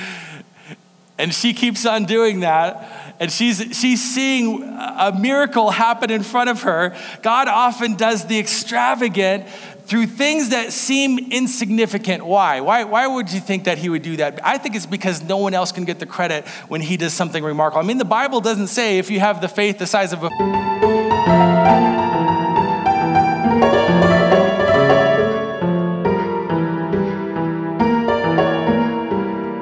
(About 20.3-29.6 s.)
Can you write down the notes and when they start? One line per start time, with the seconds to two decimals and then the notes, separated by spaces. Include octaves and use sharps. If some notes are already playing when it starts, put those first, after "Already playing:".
Already playing: A5
20.39 G3
20.54 A5
20.82 A3 A5
21.11 A#5
21.26 F3 E5
21.40 F5
21.65 G5
21.69 A#3 A5
21.98 A#5
22.13 E3
22.28 A#5
22.56 G3 A5
22.86 G5
23.01 E3
23.15 G5
23.44 A#3
23.51 A#4
23.62 C#5
23.73 D5
23.88 F3
24.02 D5
24.10 E5
24.19 D5
24.31 G3 C#5
24.60 D5
24.68 E5
24.74 C#3 D5
24.90 C#5
25.18 A3
25.61 F3
26.05 G3 A#4
26.49 E3
26.93 G3
27.36 E3
27.79 A#3 A#4
28.08 D5
28.24 E3
28.38 C#5
28.67 A#3 A#4
29.11 G3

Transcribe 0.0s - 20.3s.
and she keeps on doing that. And she's, she's seeing a miracle happen in front of her. God often does the extravagant through things that seem insignificant. Why? Why? Why would you think that he would do that? I think it's because no one else can get the credit when he does something remarkable. I mean, the Bible doesn't say if you have the faith the size of a